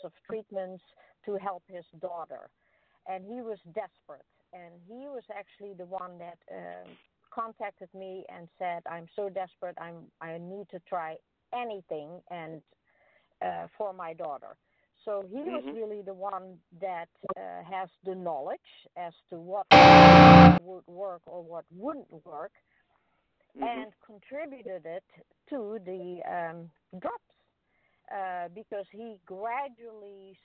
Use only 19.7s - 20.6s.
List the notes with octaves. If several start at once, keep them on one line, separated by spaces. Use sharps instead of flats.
F2 D3 C5 D5 G5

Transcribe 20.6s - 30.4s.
would work or what wouldn't work, mm-hmm. and contributed it to the um, drops. Uh, because he gradually